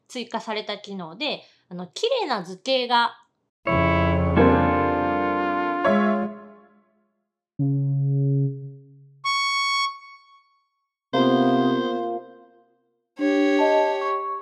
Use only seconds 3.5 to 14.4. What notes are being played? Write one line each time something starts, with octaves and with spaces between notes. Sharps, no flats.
F2 C#3 E4 C#5
G3 A#3 C4 D4 F4 A4 G#5
G#3 C#5 E5
C#3
C#6
C3 A#3 B3 F4 C5
D4 G4 C#5
D#5 A5
C#6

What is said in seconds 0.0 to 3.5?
追加された機能で、あの、綺麗な図形が